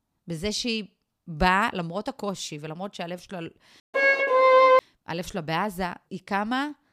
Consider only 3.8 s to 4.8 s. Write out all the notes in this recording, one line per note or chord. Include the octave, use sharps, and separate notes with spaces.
C#5
C5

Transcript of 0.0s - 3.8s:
בזה שהיא באה, למרות הקושי, ולמרות שהלב שלה,